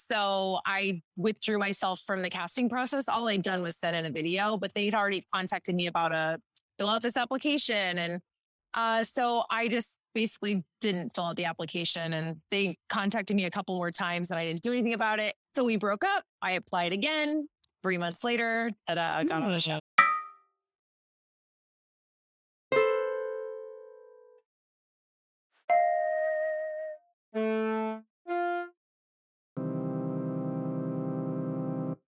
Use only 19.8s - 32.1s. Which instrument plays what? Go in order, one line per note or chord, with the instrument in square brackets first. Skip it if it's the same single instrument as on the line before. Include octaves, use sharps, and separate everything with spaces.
[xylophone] D#6 E6 A#6 B6 D7
[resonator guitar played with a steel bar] A4 B4 C5
[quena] D#5 [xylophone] F5
[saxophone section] A3
F4
[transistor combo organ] C3 D#3 E3 G3 C4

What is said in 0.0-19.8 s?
So I withdrew myself from the casting process. All I'd done was send in a video, but they'd already contacted me about a fill out this application. And uh, so I just basically didn't fill out the application and they contacted me a couple more times and I didn't do anything about it. So we broke up. I applied again. Three months later, ta-da, I got on the show.